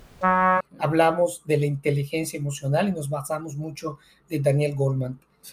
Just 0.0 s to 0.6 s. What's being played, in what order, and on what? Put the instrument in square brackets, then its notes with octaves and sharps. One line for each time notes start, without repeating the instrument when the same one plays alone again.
[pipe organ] F#3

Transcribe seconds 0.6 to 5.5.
hablamos de la inteligencia emocional y nos basamos mucho de Daniel Goldman.